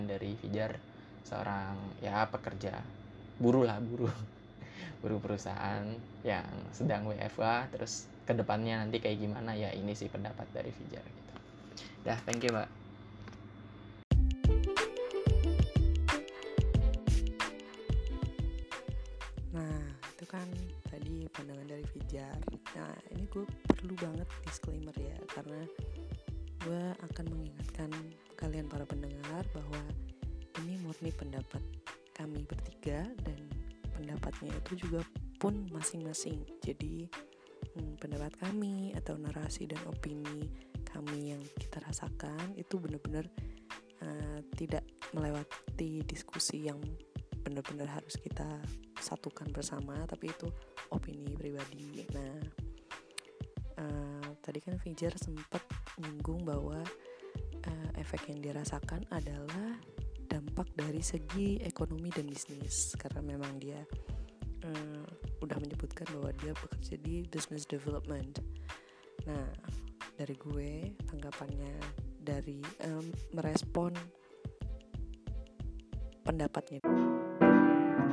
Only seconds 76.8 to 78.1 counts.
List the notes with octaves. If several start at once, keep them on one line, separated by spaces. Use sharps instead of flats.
F#3 B3 E4
E3 G3 B3 D4
C#3